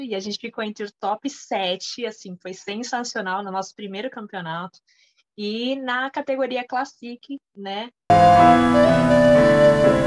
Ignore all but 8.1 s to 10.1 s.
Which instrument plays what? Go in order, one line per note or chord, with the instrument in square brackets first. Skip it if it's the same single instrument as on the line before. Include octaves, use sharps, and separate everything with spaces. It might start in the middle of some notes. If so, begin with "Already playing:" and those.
Already playing: [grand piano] G#2 E3 G#3 C4 [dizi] F5
[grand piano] E3 B3 E4
[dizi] D5
[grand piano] C3 E3 B3 [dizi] E5
[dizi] D5
[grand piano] D3 A3 E4
C3 G#3 C4 E4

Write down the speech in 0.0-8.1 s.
E a gente ficou entre o top 7, assim, foi sensacional no nosso primeiro campeonato. E na categoria Classic, né,